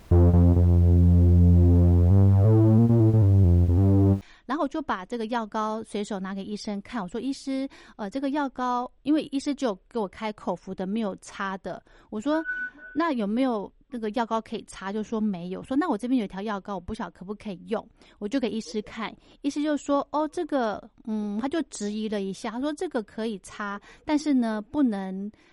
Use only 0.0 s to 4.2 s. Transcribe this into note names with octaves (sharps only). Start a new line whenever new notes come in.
F2
F2
F2
G2
A2
A#2
A#2
A2
A2
G2
F2
F2
G2